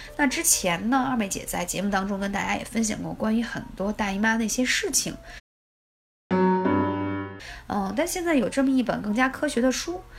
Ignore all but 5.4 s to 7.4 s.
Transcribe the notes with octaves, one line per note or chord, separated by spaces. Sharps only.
F#3
G2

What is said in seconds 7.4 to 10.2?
嗯，但现在有这么一本更加科学的书